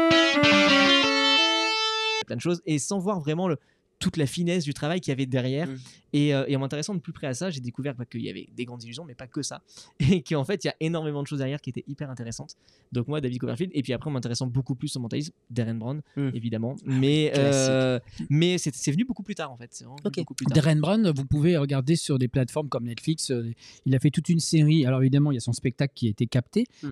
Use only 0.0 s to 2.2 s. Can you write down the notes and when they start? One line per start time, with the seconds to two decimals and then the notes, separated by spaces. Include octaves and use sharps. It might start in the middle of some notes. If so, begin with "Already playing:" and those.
Already playing: E4
0.11 C#4
0.34 D4
0.44 A3
0.52 G3
0.68 G3 C#4
0.80 G4
0.86 F4
1.03 C#4 A4
1.38 E4